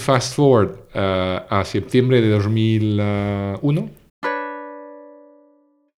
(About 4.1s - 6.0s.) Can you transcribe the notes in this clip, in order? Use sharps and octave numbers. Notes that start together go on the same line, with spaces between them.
D4 B4 C#5